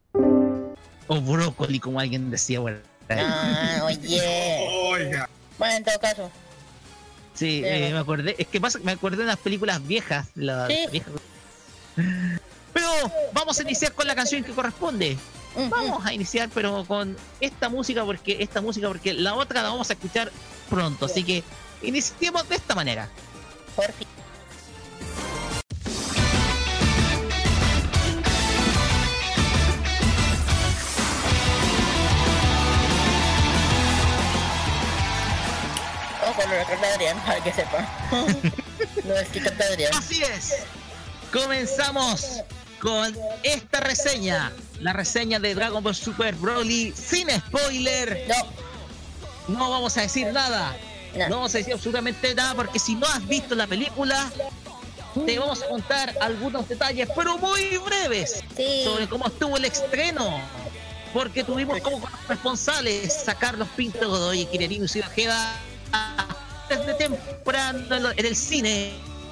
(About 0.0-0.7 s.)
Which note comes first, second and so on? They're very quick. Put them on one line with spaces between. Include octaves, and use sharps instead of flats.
G4 C4 D4